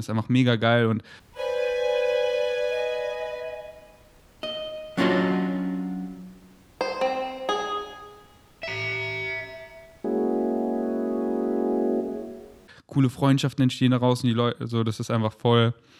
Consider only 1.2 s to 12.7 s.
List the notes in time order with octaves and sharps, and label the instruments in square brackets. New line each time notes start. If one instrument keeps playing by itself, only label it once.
[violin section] B4 G#5 [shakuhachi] C5 [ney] D5
[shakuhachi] D#5
[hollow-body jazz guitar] D#5
F#3 C#4 D4 F4 F#4 D#5
[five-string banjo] C5
C4
G#4
[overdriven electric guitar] E5 A#5
[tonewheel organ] G#3 A#3 C#4 E4 F#4 G#4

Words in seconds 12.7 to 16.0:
coole Freundschaften entstehen daraus und die Leute, so, das ist einfach voll.